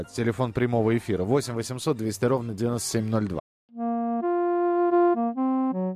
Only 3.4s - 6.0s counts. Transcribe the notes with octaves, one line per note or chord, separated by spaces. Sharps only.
A#3
F4
F4
A#3
C4
F#3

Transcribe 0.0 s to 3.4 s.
Телефон прямого эфира. 8 800 200 ровно 9702.